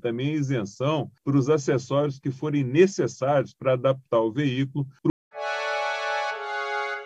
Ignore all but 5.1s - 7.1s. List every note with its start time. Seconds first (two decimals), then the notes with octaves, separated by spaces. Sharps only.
5.34 A4 C#5 D5 E5 F#5 G#5
6.33 G#4 C#5 F5 F#5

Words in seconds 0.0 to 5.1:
também isenção para os acessórios que forem necessários para adaptar o veículo para